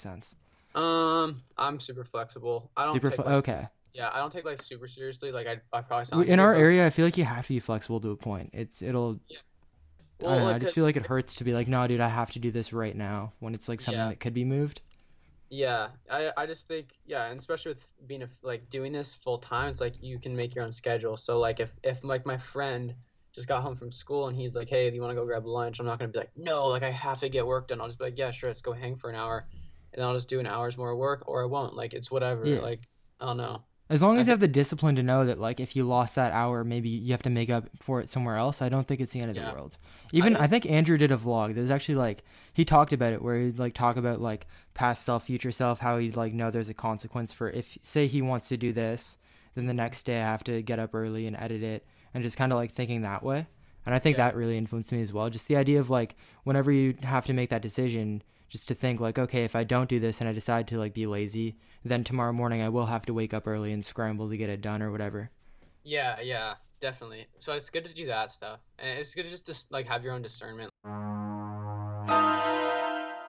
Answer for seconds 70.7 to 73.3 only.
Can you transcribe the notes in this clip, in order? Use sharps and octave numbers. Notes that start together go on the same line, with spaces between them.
G#2
D#4 F4 B4 E5 A5 D#6 F6 G6